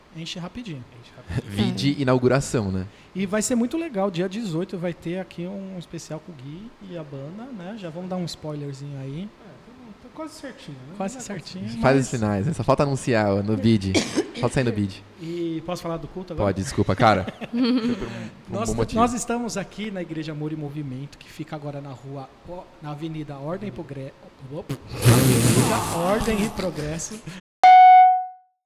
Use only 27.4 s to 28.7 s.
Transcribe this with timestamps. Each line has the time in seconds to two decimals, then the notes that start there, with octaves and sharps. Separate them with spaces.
27.64 F#5